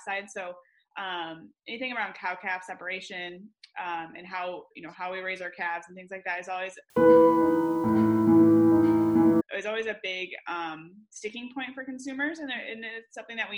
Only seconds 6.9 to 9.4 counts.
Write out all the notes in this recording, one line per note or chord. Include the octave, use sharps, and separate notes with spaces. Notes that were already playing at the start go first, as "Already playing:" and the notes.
E3 B4
D#4
A2
E3
D#4
E3